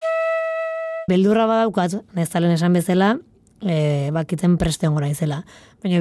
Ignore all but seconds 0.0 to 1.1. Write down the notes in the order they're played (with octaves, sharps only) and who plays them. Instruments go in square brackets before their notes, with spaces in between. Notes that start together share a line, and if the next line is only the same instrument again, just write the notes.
[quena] E5